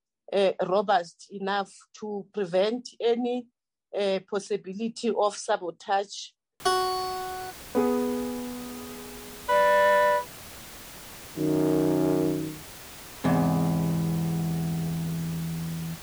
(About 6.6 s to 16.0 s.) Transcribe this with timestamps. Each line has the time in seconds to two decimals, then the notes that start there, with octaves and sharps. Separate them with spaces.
6.66 F#4
7.75 B3 G#4
9.49 B4 D5
11.37 F#2 D#3
13.24 E2 G#2 C3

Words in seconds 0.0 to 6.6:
uh, robust enough to prevent any possibility of sabotage,